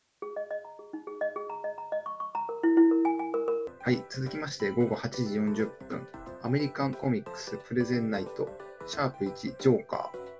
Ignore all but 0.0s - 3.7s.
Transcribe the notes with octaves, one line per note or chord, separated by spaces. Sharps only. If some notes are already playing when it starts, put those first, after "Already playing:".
G#4
D#5
D#5
A#5
G#4
D#4
G#4
D#5
G#4
A#5
D#5
A#5
D#5
C#6
C#6
A#5
A#4
E4
E4
A#4
G#5
G#5
A#4
A#4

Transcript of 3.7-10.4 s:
はい、続きまして午後8時40分、アメリカンコミックスプレゼンナイト、シャープ1、ジョーカー。